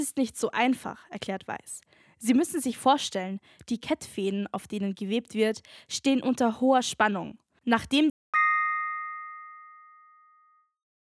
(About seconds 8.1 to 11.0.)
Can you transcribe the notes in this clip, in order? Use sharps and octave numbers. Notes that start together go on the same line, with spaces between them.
D#6 A#6 C7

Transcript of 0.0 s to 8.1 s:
ist nicht so einfach, erklärt Weiß. Sie müssen sich vorstellen, die Kettfäden, auf denen gewebt wird, stehen unter hoher Spannung. Nachdem